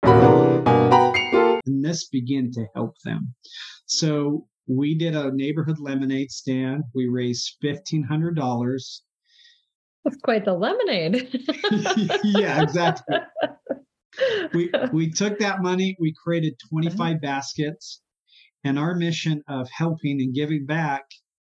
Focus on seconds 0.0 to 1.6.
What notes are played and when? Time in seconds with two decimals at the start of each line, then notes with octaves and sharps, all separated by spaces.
0.03 D#1 A1 B2 A#3 F#4 B5
0.20 C3 E3 B3 D4 G#4 A#4
0.66 G2 B2 A#3 G#5
0.90 B3 F#4 G5 A#5 B5
1.14 C7 C#7 F7
1.32 A#3 F4 G4 A4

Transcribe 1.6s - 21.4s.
And this began to help them. So we did a neighborhood lemonade stand. We raised $1,500. That's quite the lemonade. yeah, exactly. We, we took that money, we created 25 uh-huh. baskets, and our mission of helping and giving back